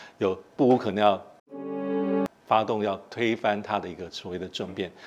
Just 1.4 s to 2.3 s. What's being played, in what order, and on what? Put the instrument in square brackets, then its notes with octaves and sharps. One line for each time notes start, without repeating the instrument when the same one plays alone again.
[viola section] D3 G3 C#4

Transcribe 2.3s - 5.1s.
发动要推翻他的一个所谓的政变，